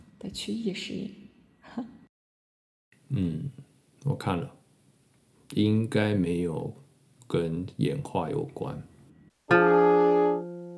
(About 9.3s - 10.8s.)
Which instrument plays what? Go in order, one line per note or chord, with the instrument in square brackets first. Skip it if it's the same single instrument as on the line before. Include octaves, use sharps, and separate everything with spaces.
[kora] F3 [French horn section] D4 G#4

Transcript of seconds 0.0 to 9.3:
的区域适应。嗯。我看了，应该没有跟演化有关。